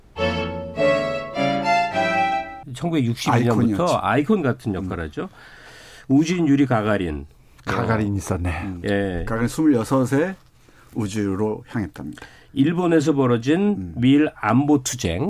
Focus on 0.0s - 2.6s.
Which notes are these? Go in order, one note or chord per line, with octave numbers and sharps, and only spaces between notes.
F2 E3 A#3 A4 C#5
E2 D3 A3 C#4 C#5 E5
C#3 G3 C#4 E4 D5 F5
F5 A5
G2 F3 C#4 E4 E5 G5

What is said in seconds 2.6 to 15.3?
1962년부터 아이콘 같은 역할을 하죠. 우주인, 유리, 가가린. 가가린 있었네. 음. 예. 가가린 26에 우주로 향했답니다. 일본에서 벌어진 음. 미일 안보 투쟁,